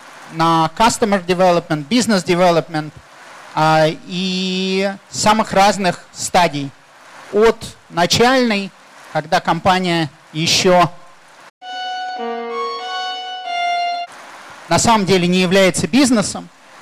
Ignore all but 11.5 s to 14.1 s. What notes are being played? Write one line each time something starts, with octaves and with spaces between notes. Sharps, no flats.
F#5
A#3
C#6
F#5
F5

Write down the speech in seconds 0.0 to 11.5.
на customer development, business development а, и самых разных стадий. От начальной, когда компания еще